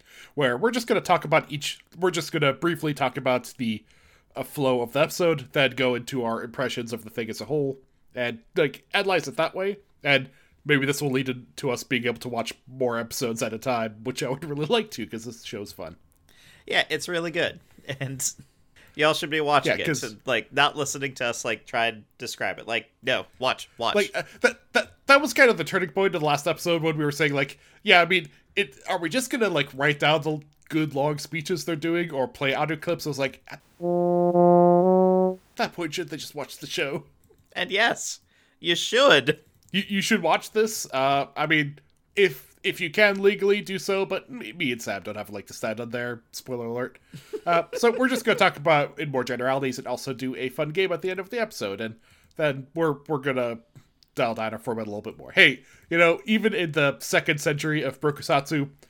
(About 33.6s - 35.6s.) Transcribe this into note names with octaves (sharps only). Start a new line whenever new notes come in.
F3
F3
F#3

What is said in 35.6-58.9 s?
that point should they just watch the show and yes, you should. you, you should watch this uh i mean if if you can legally do so but me, and sam don't have like to stand on there. Spoiler alert. Uh, so we're just gonna talk about in more generalities and also do a fun game at the end of the episode and then we're we're gonna dial down our format a little bit more. Hey you know even in the second century of brokusatsu